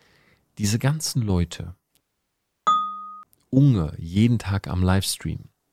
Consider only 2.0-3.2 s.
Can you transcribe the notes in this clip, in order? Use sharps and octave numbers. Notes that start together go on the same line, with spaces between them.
D#6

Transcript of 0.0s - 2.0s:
Diese ganzen Leute,